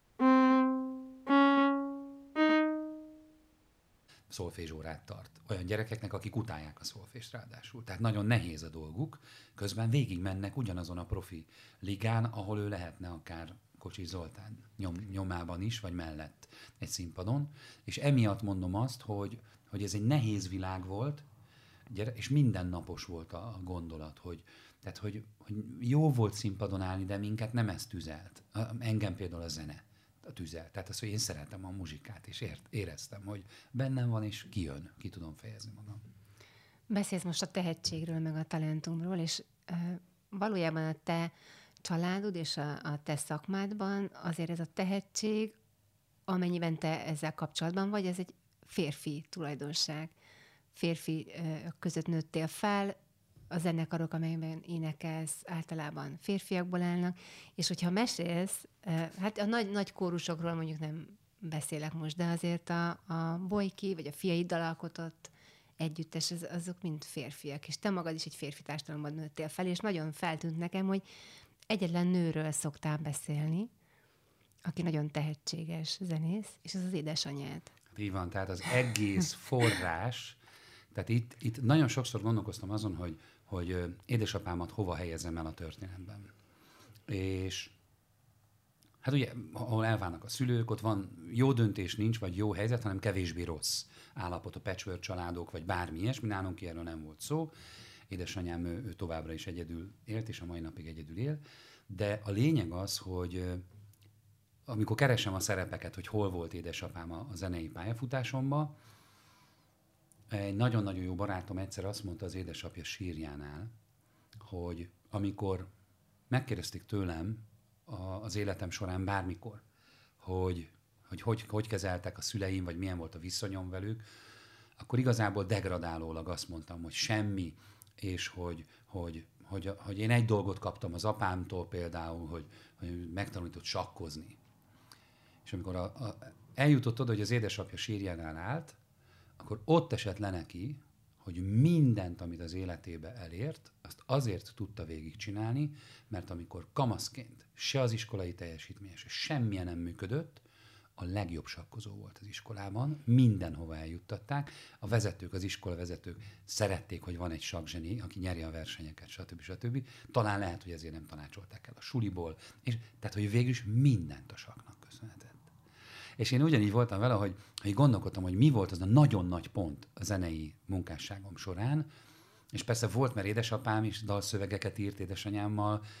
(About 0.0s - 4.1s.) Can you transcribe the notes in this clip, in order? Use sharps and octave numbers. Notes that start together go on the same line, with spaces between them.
C4
C#4
D#4